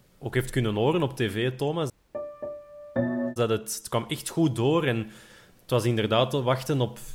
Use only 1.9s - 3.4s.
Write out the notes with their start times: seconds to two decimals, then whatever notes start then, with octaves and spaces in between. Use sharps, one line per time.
2.15 D5
2.42 D5
2.96 B2 F3 C#5 E5 A6